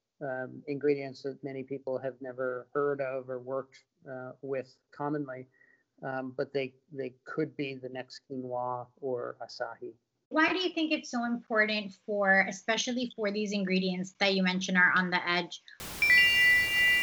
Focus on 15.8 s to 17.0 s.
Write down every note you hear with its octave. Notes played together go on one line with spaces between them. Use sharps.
D7
B6
F7